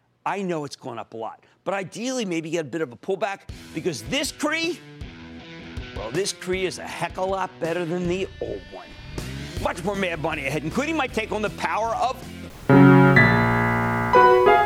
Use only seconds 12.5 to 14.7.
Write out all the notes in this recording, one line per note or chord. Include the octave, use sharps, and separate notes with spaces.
C#3 F#3
A#1 G#6 A6 B6
F#4 B4 B5
G#4 F5 G#5